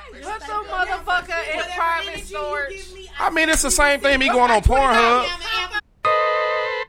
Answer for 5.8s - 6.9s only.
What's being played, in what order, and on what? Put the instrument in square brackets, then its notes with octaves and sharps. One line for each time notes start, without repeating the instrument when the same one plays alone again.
[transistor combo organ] A4 B4 C5 [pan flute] D#5 [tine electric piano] D#6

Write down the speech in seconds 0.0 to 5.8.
Put Just some motherfucker in Whatever private storage. I mean, it's the same thing. Me going on Pornhub.